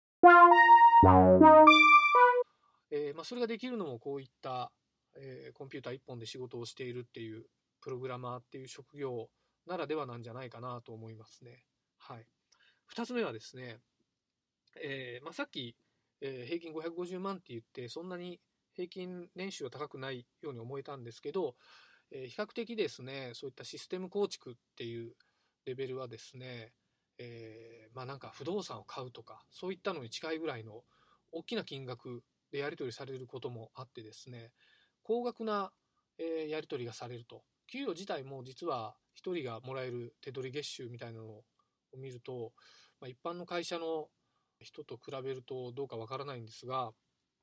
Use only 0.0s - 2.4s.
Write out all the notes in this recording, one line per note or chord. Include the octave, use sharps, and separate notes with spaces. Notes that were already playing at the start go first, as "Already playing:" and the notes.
F4
A#5
F#2
D#4
D6
B4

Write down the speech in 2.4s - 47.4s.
えー、まあ、それができるのもこういった、えー、コンピューター1本で仕事をしているっていう プログラマーっていう職業ならではなんじゃないかなと思いますね。はい。2つ目はですね、えー、まあ、さっき、えー、平均550万って言ってそんなに 平均年収は高くないように思えたんですけど、え、比較的ですねそういったシステム構築っていうレベルはですね、えー、まあなんか不動産を買うとかそういったのに近いぐらいの大きな金額でやり取りされることもあってですね高額な、えやり取りがされると。給与自体も実は1人がもらえる手取り月収みたいなのを 見ると、まあ、一般の会社の人と比べるとどうかわからないんですが、